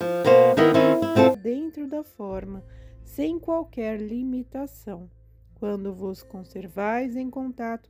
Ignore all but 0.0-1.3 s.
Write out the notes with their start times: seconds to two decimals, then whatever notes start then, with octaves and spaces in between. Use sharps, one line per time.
0.01 F3
0.24 B2 A#3 B3 C5 F5
0.57 D#3 B3 E4 A#4 B4 D#5
0.74 D#3 C4 C#4 D#4 E4
1.02 E4
1.15 B2 C4 F4 A4 A5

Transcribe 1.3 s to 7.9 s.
dentro da forma, sem qualquer limitação. Quando vos conservais em contato